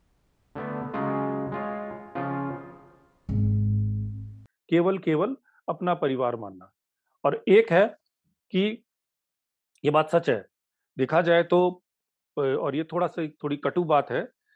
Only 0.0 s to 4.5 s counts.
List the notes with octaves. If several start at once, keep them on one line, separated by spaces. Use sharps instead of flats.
D3 A3 B3
C#3 F#3 G#3 F4
G#3 F4 C#5
C#3 F3 F4
G#1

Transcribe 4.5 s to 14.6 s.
केवल केवल अपना परिवार मानना। और एक है कि ये बात सच है। देखा जाए तो और ये थोड़ा सा, थोड़ी कटु बात है,